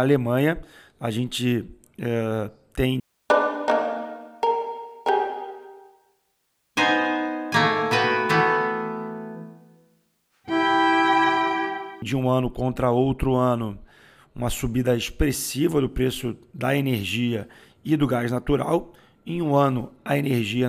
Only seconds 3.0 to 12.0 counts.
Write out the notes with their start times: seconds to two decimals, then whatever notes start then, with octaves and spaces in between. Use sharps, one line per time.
3.30 D4 D#4 B4
3.68 A#3 D4 D#4
4.43 A#4
5.06 G4 G#4 A#4
6.77 B3 D#4 C5 G#5
7.52 A3 A#3 G#5
7.91 B3 F#4 B4 G5
8.29 E3 A3 B3
10.48 E4 G4 G5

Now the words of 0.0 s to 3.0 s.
Alemanha. A gente é, tem